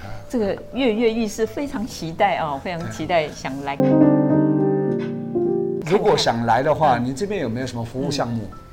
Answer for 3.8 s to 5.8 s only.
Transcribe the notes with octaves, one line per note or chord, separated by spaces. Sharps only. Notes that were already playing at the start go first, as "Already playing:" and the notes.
Already playing: D3 G3 C4
D#4
D4
D3 G3 D#4
G4
A#2 F3
F4
A#2 F3 G4